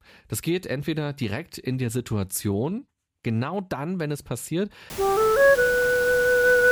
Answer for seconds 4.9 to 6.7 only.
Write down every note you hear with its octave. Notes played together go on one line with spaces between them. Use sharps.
G4
A4
C#5
B4